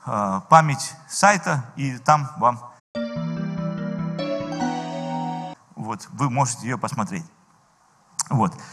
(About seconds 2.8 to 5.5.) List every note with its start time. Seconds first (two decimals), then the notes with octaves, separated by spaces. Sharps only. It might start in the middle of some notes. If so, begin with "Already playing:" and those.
2.95 A#3 D5
3.16 E3
3.37 G3
3.58 E3
3.78 A#3
3.99 E3
4.19 D4 C#5 E5
4.40 E3
4.52 G5
4.60 B3 F#5 A#5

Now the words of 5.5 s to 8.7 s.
вот, вы можете ее посмотреть. Вот.